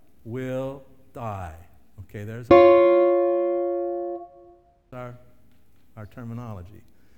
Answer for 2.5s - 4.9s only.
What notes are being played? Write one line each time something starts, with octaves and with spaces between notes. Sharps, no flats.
F4 C#5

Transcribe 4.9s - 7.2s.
our, our terminology.